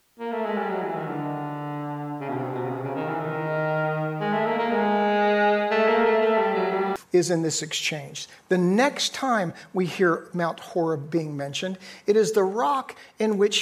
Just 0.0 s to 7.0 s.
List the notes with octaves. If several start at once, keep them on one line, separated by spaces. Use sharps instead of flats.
A#3
A3
G#3
G3
F#3
E3
D#3
D3
C#3
B2
C3
B2
C#3
C3
C#3
D#3
E3
D#3
G#3
A3
A#3
A#3
G#3
A3
A#3
A3
A3
G3
F#3
G3